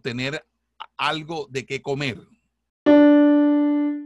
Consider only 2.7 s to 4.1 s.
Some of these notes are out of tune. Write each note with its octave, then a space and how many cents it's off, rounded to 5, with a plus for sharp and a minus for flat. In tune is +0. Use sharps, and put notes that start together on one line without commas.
D4 -5